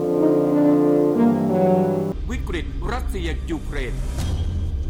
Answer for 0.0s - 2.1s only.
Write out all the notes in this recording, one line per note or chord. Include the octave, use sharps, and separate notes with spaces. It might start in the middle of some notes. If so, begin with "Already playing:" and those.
Already playing: F2 D3 F3
D#4
D4
G2 E3 A#3
F#3